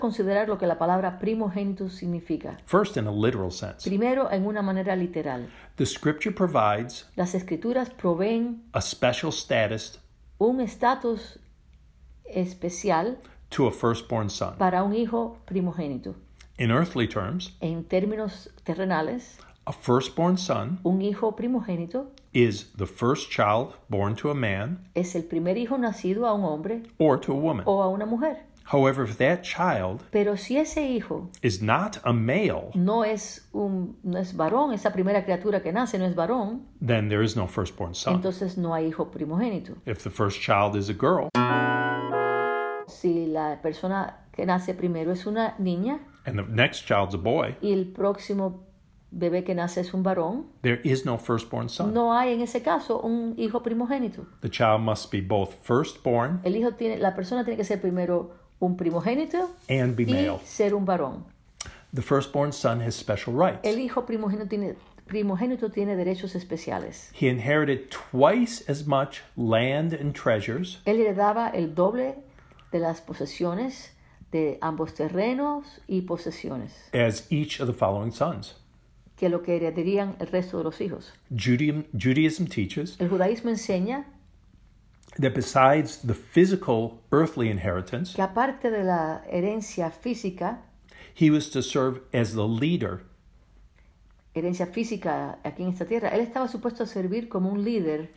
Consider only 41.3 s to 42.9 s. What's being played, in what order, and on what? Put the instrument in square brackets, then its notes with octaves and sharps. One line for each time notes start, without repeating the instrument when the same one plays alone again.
[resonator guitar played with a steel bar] B2
[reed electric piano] C#4 D4 A4 [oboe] F#5 [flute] B5
[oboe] F4 [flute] G#4 [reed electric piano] B4 F5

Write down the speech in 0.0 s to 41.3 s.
considerar lo que la palabra primogénito significa. First, in a literal sense, Primero, en una manera literal. the scripture provides Las escrituras proveen a special status un estatus especial to a firstborn son. para un hijo primogénito. In earthly terms, En términos terrenales, a firstborn son un hijo primogénito is the first child born to a man es el primer hijo nacido a un hombre or to a woman. o a una mujer. However, if that child Pero si ese hijo is not a male, no es un no es varón, esa primera criatura que nace no es varón, then there is no firstborn son. entonces no hay hijo primogénito. If the first child is a girl